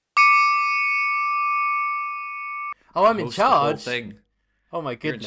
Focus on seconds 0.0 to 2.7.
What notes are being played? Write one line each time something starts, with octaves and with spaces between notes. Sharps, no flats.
D6 C#7 D#7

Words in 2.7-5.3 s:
Oh, I'm in host the whole charge. thing. Oh my You're in goodness.